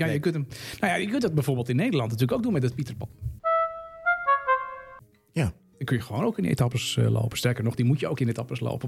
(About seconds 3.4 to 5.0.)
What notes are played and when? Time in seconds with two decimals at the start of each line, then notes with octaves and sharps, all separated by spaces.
3.45 E5
4.06 F5
4.28 C#5
4.48 C5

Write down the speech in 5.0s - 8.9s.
Ja, Dan kun je gewoon ook in etappes eh, lopen. Sterker nog, die moet je ook in etappes lopen.